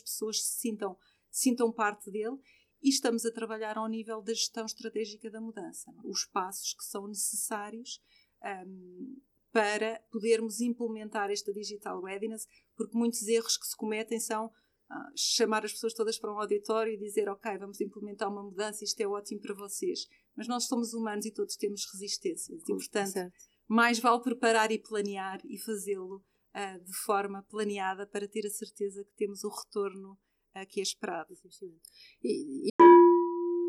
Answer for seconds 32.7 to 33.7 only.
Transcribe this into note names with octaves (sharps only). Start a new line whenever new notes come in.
F4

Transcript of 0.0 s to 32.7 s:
pessoas se sintam, sintam parte dele e estamos a trabalhar ao nível da gestão estratégica da mudança, é? os passos que são necessários um, para podermos implementar esta digital readiness, porque muitos erros que se cometem são uh, chamar as pessoas todas para um auditório e dizer, ok, vamos implementar uma mudança, isto é ótimo para vocês. Mas nós somos humanos e todos temos resistências, e portanto, certo. mais vale preparar e planear e fazê-lo uh, de forma planeada para ter a certeza que temos o retorno que é esperado. E,